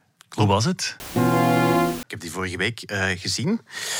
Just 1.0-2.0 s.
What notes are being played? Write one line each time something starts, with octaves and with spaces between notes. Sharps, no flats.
B2 E3 C#4 F4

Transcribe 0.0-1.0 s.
Hoe was het?